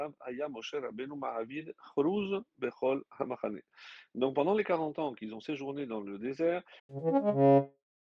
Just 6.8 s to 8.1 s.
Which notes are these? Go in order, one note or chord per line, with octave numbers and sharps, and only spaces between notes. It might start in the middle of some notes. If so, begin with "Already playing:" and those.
C#3
E3
C#4
G#3
C#3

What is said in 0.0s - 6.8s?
donc pendant les 40 ans qu'ils ont séjourné dans le désert,